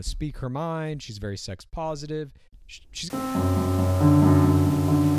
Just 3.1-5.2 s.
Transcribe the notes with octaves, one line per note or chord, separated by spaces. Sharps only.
C4
F#2
F#2
F#2
D3
F#2
F#2
F#2
D3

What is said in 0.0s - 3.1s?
to speak her mind. She's very sex positive. She's